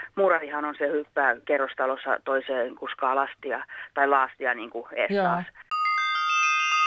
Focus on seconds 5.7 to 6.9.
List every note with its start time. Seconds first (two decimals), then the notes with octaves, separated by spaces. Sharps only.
5.71 D#6
5.85 C7
5.98 G6
6.15 F6
6.29 E7
6.43 D#7
6.60 F7
6.72 D#6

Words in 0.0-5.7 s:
muurarihan on se hyppää kerrostalossa toiseen kuskaa lastia tai laastia niin kuin ees taas.